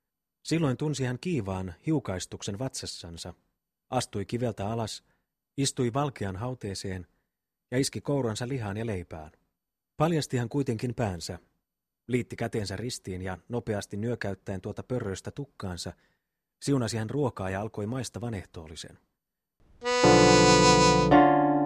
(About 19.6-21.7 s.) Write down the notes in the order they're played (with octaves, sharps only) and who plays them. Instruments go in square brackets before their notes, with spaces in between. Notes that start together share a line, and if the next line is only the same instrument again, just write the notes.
[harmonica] B3
[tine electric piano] B1 D3 F3
[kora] D3 C#4 F4